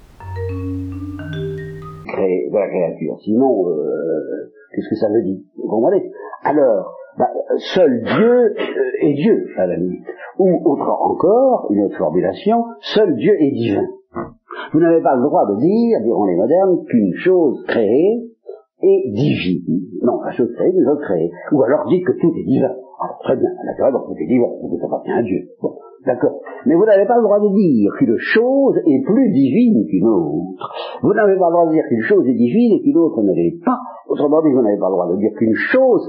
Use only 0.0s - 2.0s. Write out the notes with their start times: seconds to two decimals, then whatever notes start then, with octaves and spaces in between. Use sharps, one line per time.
0.20 F#2
0.36 A#4
0.49 C#4
0.92 D4
1.19 D#3
1.33 G4
1.58 A#6
1.82 D#6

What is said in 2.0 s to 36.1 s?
cré, de la créature. Sinon, euh, Qu'est-ce que ça veut dire? Vous comprenez? Alors, bah, seul Dieu euh, est Dieu, à la limite. Ou, autre encore, une autre formulation, seul Dieu est divin. Vous n'avez pas le droit de dire, diront les modernes, qu'une chose créée est divine. Non, la chose créée, une chose créée. Ou alors dites que tout est divin. Alors, très bien, naturellement, tout est divin, tout appartient à Dieu. Bon, d'accord. Mais vous n'avez pas le droit de dire qu'une chose est plus divine qu'une autre. Vous n'avez pas le droit de dire qu'une chose est divine et qu'une autre ne l'est pas. Autrement dit, vous n'avez pas le droit de dire qu'une chose